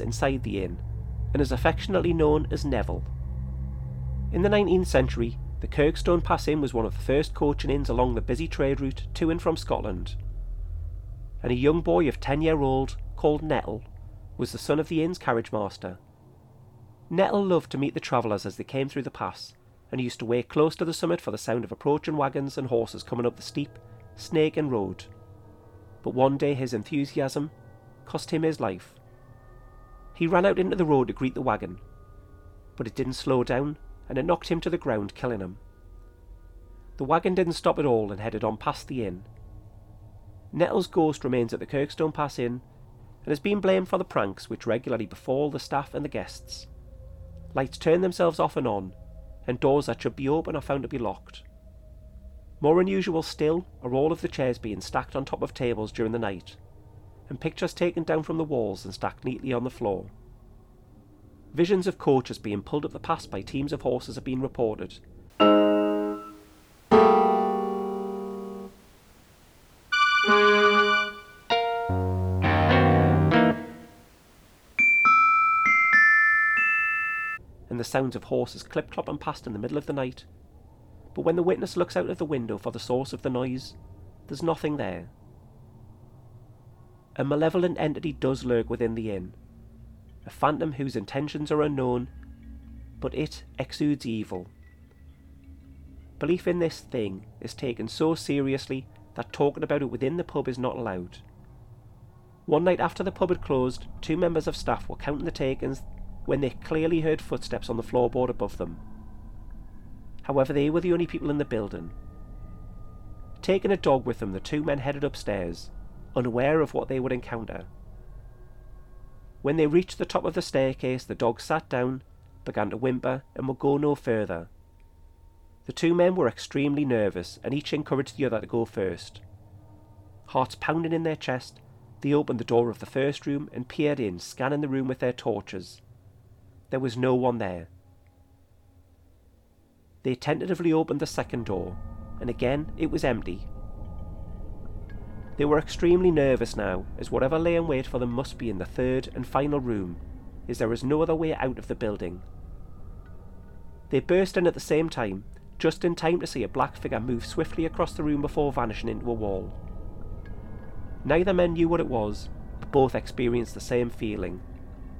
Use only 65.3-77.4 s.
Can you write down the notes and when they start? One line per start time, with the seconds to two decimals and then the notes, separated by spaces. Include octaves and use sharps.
65.40 G#3 D#4 C5 E6 F7
66.91 G3 A3 A#3 F#4 G#4 E5
69.92 D6 F#6
70.27 G#3
71.50 A#4 F5 A#5
71.89 F#2
72.44 D#2 D#3
72.69 B3 C4 F#4
73.31 E3 A#3 D#4
74.79 D7
75.05 E6
75.66 C7
75.93 A6
76.57 E7